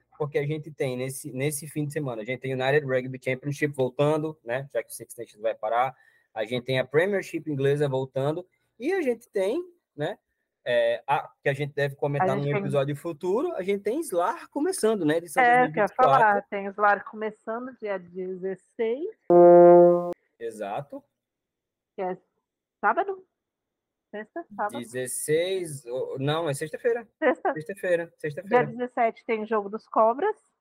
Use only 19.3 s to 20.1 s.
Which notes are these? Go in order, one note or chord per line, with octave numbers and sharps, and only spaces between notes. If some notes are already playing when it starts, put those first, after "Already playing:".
Already playing: F3